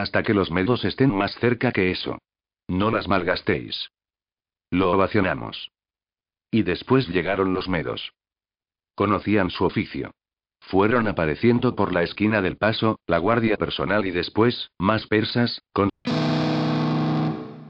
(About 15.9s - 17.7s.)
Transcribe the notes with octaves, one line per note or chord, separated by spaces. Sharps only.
D#3 A3 B3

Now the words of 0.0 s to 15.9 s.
hasta que los medos estén más cerca que eso. No las malgastéis. Lo ovacionamos. Y después llegaron los medos. Conocían su oficio. Fueron apareciendo por la esquina del paso, la guardia personal y después, más persas, con